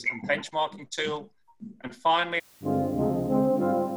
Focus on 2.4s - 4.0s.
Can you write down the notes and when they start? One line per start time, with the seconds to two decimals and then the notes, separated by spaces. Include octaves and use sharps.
2.63 G2 D3 G#3 C4 F4
2.94 D2 C3 F3 G#3
3.26 D3 G#3 C4
3.57 G#2 G3 C4 F4